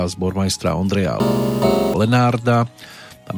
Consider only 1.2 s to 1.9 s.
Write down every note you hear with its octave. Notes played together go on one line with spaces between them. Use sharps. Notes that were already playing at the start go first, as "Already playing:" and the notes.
Already playing: C2 A#2 G#3 A#3
C#2 C3 F#3